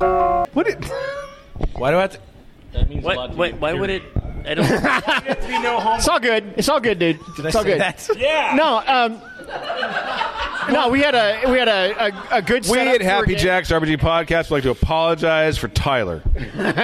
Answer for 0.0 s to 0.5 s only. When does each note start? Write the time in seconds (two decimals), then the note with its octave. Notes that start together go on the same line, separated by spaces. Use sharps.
0.01 F#3 F5
0.19 F4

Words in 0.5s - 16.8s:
What? It, Why do I have to? That means a lot What? to Wait, me, why would it? I don't. It's all good. It's all good, dude. Did it's I all say good. that? Yeah. No, um, no, we had a we had a, a, a good. we setup at for a Happy game. Jacks RPG Podcast would like to apologize for Tyler.